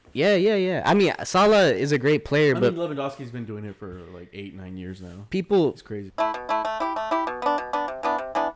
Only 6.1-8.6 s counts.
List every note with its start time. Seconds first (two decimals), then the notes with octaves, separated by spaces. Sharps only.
6.18 A3 E4
6.34 B2
6.49 A3 E4
6.65 A3
6.80 E4 G4
6.96 A3
7.11 E4 G4
7.27 B2
7.42 B3 D4
7.58 B2
7.73 B3 D4
7.88 C3
8.03 E3 B3 D4
8.18 C3
8.35 E3 B3 D4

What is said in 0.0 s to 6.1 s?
Yeah, yeah, yeah. I mean, Salah is a great player, I but mean, Lewandowski's been doing it for like eight, nine years now. people It's crazy.